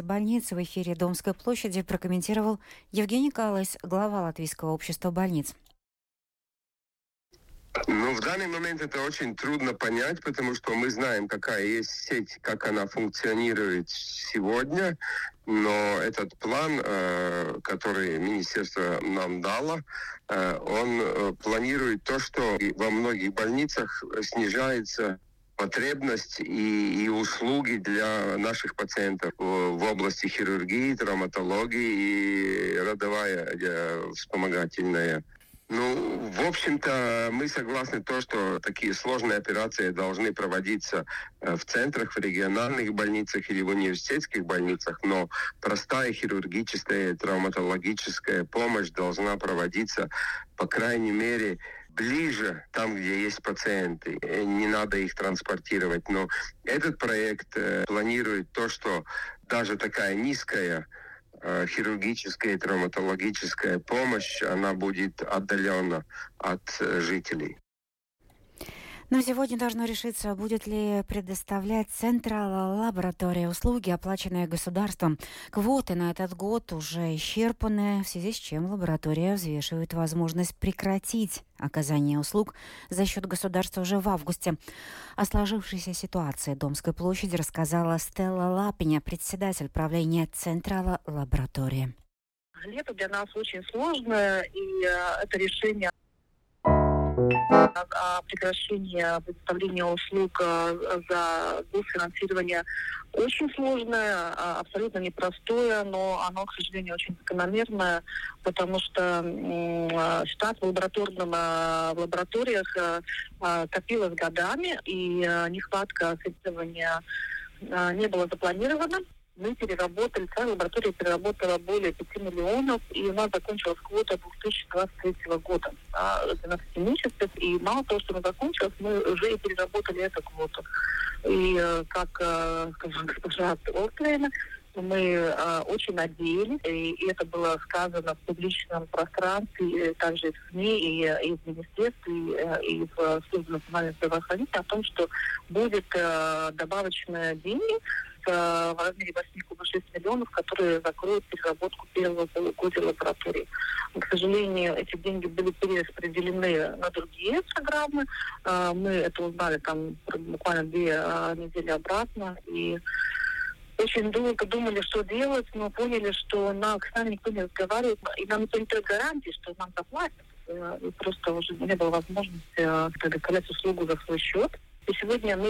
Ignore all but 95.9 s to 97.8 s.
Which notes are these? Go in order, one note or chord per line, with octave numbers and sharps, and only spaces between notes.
D2 D#5 B5
B2
A5 E7
E3 G#3 C4